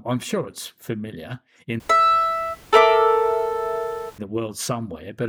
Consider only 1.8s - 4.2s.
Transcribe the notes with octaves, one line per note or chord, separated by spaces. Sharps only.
E5
A4 A#4 E5 D6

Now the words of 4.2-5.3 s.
the world somewhere, but